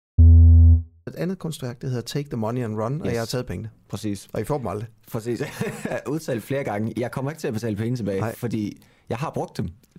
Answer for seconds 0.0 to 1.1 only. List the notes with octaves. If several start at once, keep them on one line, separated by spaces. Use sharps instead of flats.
E2